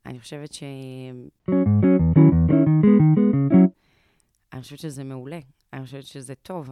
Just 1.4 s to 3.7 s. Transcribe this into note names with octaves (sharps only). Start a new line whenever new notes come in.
F#3 C#4
G#2
F#3 C#4
E2
D#3 F#3 C#4 E4
E2
D#3 F#3 C#4 E4
D#3
G#3 B3
D#3
G#3 B3
C#3
F#3 C#4 E4